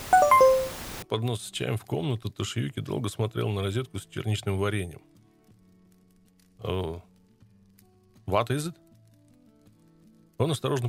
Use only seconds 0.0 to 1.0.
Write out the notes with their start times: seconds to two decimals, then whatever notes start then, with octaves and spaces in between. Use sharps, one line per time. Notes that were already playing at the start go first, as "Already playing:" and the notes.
0.13 F#5
0.22 D5
0.31 C6
0.41 C5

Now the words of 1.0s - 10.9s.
поднос с чаем в комнату, Тошиюки долго смотрел на розетку с черничным вареньем. Oh. What is it? Он осторожно